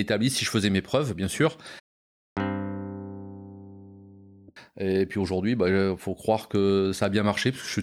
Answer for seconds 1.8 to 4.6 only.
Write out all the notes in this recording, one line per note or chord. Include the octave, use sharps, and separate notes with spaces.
G2 C4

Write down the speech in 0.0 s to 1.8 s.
établi si je faisais mes preuves, bien sûr.